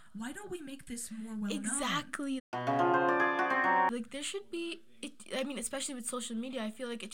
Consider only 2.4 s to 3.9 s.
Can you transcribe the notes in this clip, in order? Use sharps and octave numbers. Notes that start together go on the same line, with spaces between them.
B2
C#3
F3
C5
D5
G#4
F#4
C4
F#3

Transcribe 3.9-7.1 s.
Like there should be it I mean, especially with social media, I feel like it